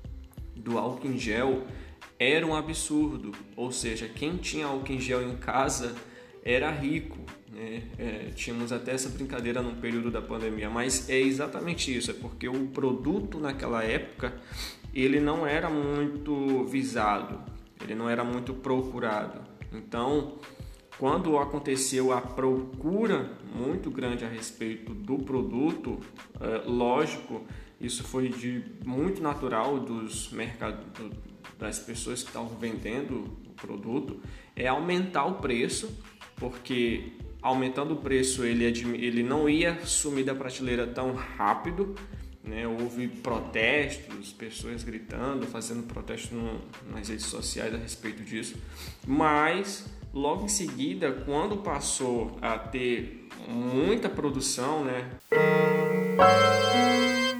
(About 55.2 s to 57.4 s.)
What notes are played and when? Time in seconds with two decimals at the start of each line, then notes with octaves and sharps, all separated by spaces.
55.32 D#3 F#3 A4 A#4 B6
55.87 F#3
56.19 G#2 C5 C#5 F#5 C6 E6 G6
56.71 B3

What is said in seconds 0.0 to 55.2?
do álcool em gel era um absurdo, ou seja, quem tinha álcool em gel em casa era rico. Né? É, tínhamos até essa brincadeira no período da pandemia, mas é exatamente isso, é porque o produto naquela época ele não era muito visado, ele não era muito procurado. Então, quando aconteceu a procura muito grande a respeito do produto, é, lógico isso foi de muito natural dos mercados, das pessoas que estavam vendendo o produto, é aumentar o preço, porque aumentando o preço ele, ele não ia sumir da prateleira tão rápido, né? houve protestos, pessoas gritando, fazendo protestos nas redes sociais a respeito disso, mas logo em seguida, quando passou a ter muita produção, né?